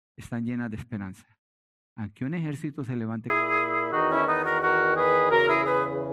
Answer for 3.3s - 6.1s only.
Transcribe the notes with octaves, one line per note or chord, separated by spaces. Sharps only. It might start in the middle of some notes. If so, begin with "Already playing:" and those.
Already playing: A#2 E4 G#4
E2 D#3 D#4 F#4
C#4 E4
B3 D#4
F#4 A#4
F#4 A#4
G#4 B4
E2 C#3 E3 F#4 A#4
E4 G#4
G#4 B4